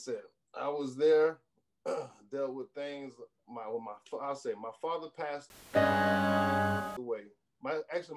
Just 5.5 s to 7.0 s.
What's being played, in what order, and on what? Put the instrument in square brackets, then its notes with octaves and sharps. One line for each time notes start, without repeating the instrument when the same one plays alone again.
[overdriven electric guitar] G2 [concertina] G#3 G#4 F#6 [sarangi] C#4 [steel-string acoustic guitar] D5 D#5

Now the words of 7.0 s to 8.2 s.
away. My actually